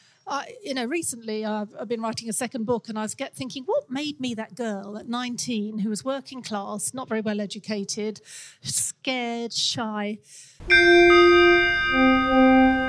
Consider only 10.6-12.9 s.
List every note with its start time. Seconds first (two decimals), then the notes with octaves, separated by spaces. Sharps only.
10.70 F4 G6 C7 D7
11.10 D#6
11.92 C4
12.29 C4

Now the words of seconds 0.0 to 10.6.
I, you know, recently I've, I've been writing a second book, and I was get thinking, what made me that girl at 19 who was working class, not very well educated, scared, shy,